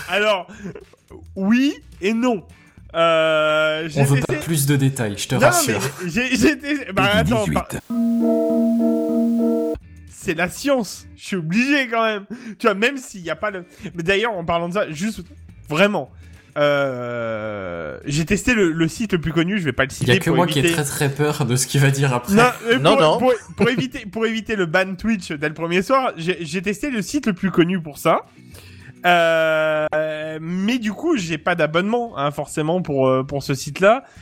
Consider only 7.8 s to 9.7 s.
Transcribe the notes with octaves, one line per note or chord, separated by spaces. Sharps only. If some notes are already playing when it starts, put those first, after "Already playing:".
A#3
D#4 A#4 E5
A#3
D#4 A#4 E5
A#3
D#4 A#4 E5